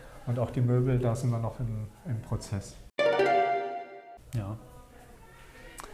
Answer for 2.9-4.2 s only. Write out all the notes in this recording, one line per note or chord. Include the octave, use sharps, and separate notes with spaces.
D5
A#4
F#5
G4
F5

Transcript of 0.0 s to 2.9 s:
und auch die Möbel, da sind wir noch im, im Prozess.